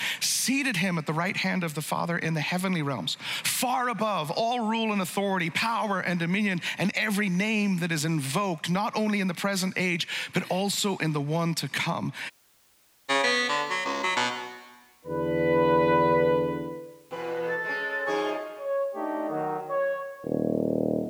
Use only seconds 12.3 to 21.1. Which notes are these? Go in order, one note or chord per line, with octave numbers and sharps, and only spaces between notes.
C#3
B3
D3
F#3
C#2
F#3
B2
E2 D3 D4 B4
E2 B2 B4
A4
G#3 C#4
F#2 F3 D#4 G#4 C#6
C#5
A3 D4 D#4 G4
D#3 F#3
C#5
D#1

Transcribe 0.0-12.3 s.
seated him at the right hand of the Father in the heavenly realms, far above all rule and authority, power and dominion, and every name that is invoked, not not only in the present age, but also in the one to come.